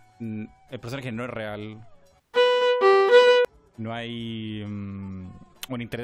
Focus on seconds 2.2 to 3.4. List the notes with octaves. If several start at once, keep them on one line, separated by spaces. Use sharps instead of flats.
B4
G4
B4